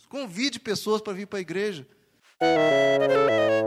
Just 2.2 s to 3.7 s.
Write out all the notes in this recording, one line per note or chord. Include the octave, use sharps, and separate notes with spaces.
E3 F#5
D#3 E5
C#3
D#5
C5
A4
A2 E5
D#5
C#5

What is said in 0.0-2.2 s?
Convide pessoas para vir para a igreja.